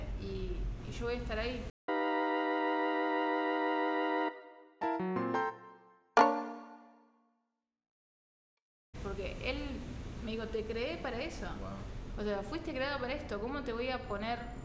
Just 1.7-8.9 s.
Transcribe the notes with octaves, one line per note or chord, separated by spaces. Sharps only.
D#4 G4 B4 F5 A#5 B5
E4 A#4 F5 A5 A#5
F#3
A#2 C4 C6
A4 G5 A#5 C6 G6
A#3 D4 C#5